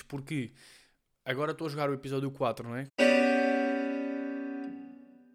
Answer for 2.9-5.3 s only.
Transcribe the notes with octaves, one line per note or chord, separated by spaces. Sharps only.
B3 C#4 F#4 G4 D5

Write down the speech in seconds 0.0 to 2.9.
Porque agora estou a jogar o episódio 4, não é?